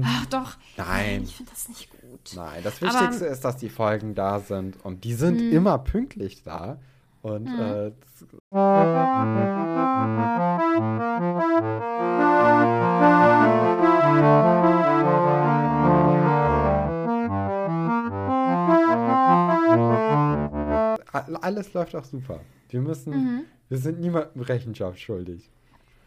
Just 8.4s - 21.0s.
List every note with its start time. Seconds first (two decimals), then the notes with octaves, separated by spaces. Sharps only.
8.54 G3
8.75 E3
8.94 C4
9.15 A2
9.35 G3
9.55 E3
9.76 C4
9.96 A2
10.17 A#3
10.36 F3
10.57 E4
10.77 A2
10.97 A#3
11.18 F3
11.38 E4
11.58 A2
11.79 A#3
11.99 F3
12.18 D4
12.39 A#2
12.59 A#3
12.80 F3
13.00 D4
13.20 A#2
13.40 A3
13.60 F3
13.81 E4
14.01 D3
14.21 A3
14.42 F3
14.62 E4
14.82 D3
15.03 F3
15.22 D3
15.43 A#3
15.63 D2
15.83 F3
16.04 D3
16.24 A#3
16.44 D2
16.64 G3
16.84 E3
17.05 A#3
17.26 G2
17.45 G3
17.66 E3
17.86 A#3
18.07 G2
18.27 C4
18.47 F3
18.67 E4
18.87 A#2
19.07 C4
19.27 F3
19.48 E4
19.69 A#2
19.89 A3
20.09 D3
20.28 D2
20.50 D2
20.70 A3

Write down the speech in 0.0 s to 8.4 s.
Ach doch. Nein. Ich finde das nicht gut. Nein, das Aber- Wichtigste ist, dass die Folgen da sind und die sind immer pünktlich da und äh, das,